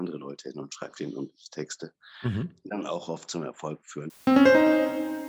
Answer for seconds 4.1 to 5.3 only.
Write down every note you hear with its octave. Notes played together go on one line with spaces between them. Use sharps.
C4
C#4
C5
D#4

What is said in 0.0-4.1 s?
andere Leute hin und schreibe denen und Texte, mhm. die dann auch oft zum Erfolg führen.